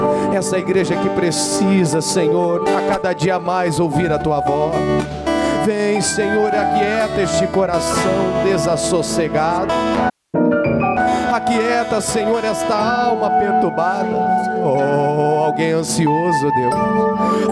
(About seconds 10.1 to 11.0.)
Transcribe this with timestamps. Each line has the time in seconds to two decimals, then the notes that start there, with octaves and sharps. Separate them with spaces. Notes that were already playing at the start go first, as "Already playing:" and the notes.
10.34 F3 A#3 B3 D#4 A#4 D5
10.51 D5 F6
10.64 D#1 C2 A#2 C#5 D7
10.80 F#5 G5 D6 D#7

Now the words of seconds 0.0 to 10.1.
Essa igreja que precisa, Senhor, a cada dia mais ouvir a Tua voz. Vem, Senhor, aquieta este coração desassossegado.